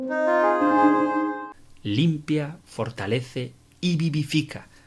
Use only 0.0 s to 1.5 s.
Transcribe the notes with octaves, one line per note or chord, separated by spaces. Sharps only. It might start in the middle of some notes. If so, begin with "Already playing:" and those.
Already playing: C4
D#4
F4
G#4
D4 C5
D#4
G#4
D4
D#4 C5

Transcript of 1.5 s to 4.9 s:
limpia, fortalece y vivifica